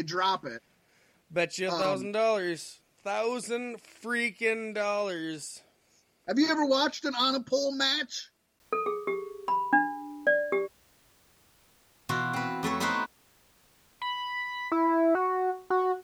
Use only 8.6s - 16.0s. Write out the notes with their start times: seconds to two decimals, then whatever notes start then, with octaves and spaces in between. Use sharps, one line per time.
8.73 A4
8.86 G#4
9.07 G4
9.48 B5
9.73 D4
10.27 D5
10.52 G4
12.09 B2 E3 F4 F#4
12.33 C4 B4
12.63 F2 A3 A4 C#5
12.80 B3 D#4 E4 F#4 B4 C5
14.02 B5
14.72 E4
15.15 F#4
15.70 F#4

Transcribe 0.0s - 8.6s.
drop it. Bet you a um, thousand dollars, thousand freaking dollars. Have you ever watched an on a pole match?